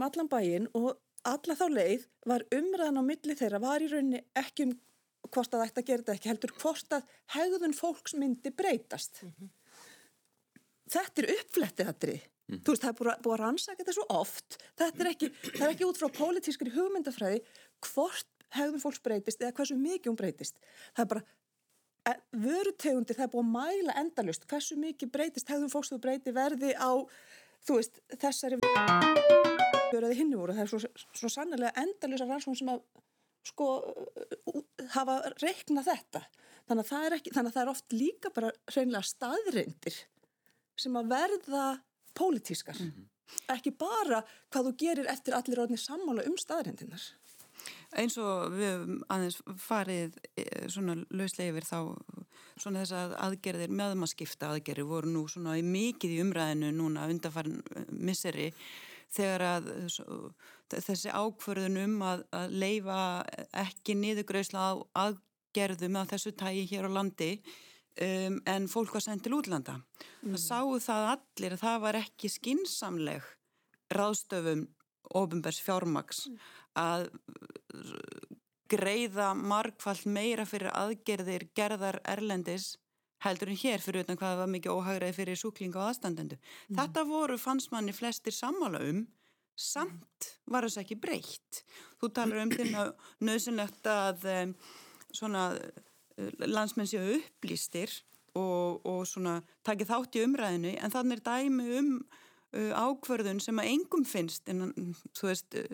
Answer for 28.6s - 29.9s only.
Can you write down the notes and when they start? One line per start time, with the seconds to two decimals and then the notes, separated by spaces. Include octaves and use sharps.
28.63 B4
28.75 G#3
28.88 F3
29.01 D#4
29.16 D5
29.30 F4
29.44 E4
29.59 F#5
29.73 C#5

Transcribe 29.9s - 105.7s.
vöruði hinnu voru. Það er svo, svo sannlega endalust að rannsókn sem að, sko, hafa reiknað þetta. Þannig að það er, ekki, að það er oft líka bara hreinlega staðreindir sem að verða pólitískar. Mm -hmm ekki bara hvað þú gerir eftir allir orðinni sammála um staðrindinar. Eins og við aðeins farið eh, svona lauslega yfir þá svona þess að aðgerðir meðmaskipta aðgerðir voru nú svona í mikið í umræðinu núna undanfarin eh, misseri þegar að þessi ákverðun um að, að leifa ekki niðurgrausla á aðgerðum af þessu tægi hér á landi um, en fólk var sendt til útlanda. Mm. Það sáu það allir að það var ekki skinsamleg ráðstöfum ofinbærs fjármaks mm. að greiða markvallt meira fyrir aðgerðir gerðar erlendis heldur en hér fyrir utan hvað var mikið óhagræði fyrir súklinga og aðstandendu. Mm. Þetta voru fannsmanni flestir sammála um samt var þess ekki breytt. Þú talar um því að nöðsynlegt að um, svona landsmenn séu upplýstir og, og svona takið þátt í umræðinu en þannig er dæmi um uh, ákverðun sem að engum finnst en þú veist